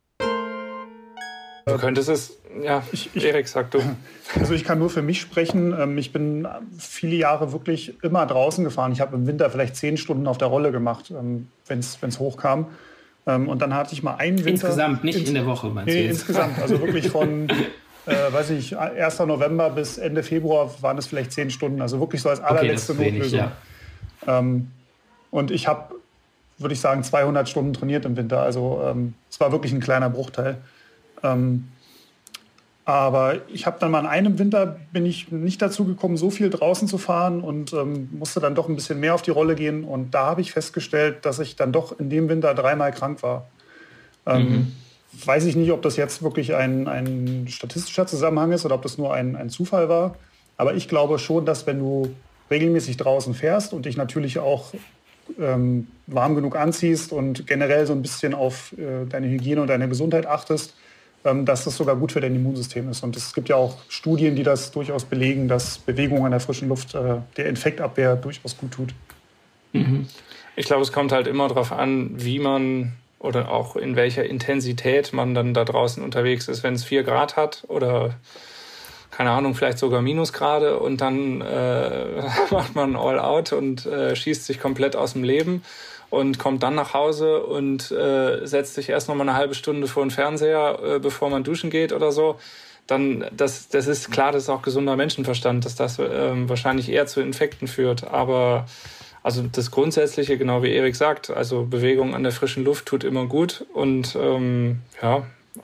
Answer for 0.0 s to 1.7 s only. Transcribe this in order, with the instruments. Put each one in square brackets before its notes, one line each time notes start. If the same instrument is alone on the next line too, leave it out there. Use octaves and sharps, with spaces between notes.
[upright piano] A3 A#4 [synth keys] C5 C6 F6
[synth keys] F#5 G#6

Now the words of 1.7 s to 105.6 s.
Du könntest es, ja, ich, ich, Erik, sag du. Also ich kann nur für mich sprechen. Ähm, ich bin viele Jahre wirklich immer draußen gefahren. Ich habe im Winter vielleicht zehn Stunden auf der Rolle gemacht, ähm, wenn es hochkam. Ähm, und dann hatte ich mal einen Winter. Insgesamt, nicht in der Woche, meinst nee, du? Nee, insgesamt. Also wirklich von, äh, weiß ich, 1. November bis Ende Februar waren es vielleicht zehn Stunden. Also wirklich so als allerletzte okay, Notlösung. Wenig, ja. und ich habe, würde ich sagen, 200 Stunden trainiert im Winter. Also es war wirklich ein kleiner Bruchteil. Ähm, aber ich habe dann mal in einem Winter bin ich nicht dazu gekommen, so viel draußen zu fahren und ähm, musste dann doch ein bisschen mehr auf die Rolle gehen. Und da habe ich festgestellt, dass ich dann doch in dem Winter dreimal krank war. Ähm, mhm. Weiß ich nicht, ob das jetzt wirklich ein, ein statistischer Zusammenhang ist oder ob das nur ein, ein Zufall war. Aber ich glaube schon, dass wenn du regelmäßig draußen fährst und dich natürlich auch ähm, warm genug anziehst und generell so ein bisschen auf äh, deine Hygiene und deine Gesundheit achtest, dass das sogar gut für dein Immunsystem ist. Und es gibt ja auch Studien, die das durchaus belegen, dass Bewegung an der frischen Luft äh, der Infektabwehr durchaus gut tut. Mhm. Ich glaube, es kommt halt immer darauf an, wie man oder auch in welcher Intensität man dann da draußen unterwegs ist. Wenn es vier Grad hat oder keine Ahnung, vielleicht sogar Minusgrade und dann äh, macht man All Out und äh, schießt sich komplett aus dem Leben und kommt dann nach Hause und äh, setzt sich erst noch mal eine halbe Stunde vor den Fernseher, äh, bevor man duschen geht oder so, dann das, das ist klar, das ist auch gesunder Menschenverstand, dass das ähm, wahrscheinlich eher zu Infekten führt. Aber also das Grundsätzliche, genau wie Erik sagt, also Bewegung an der frischen Luft tut immer gut und ähm, ja,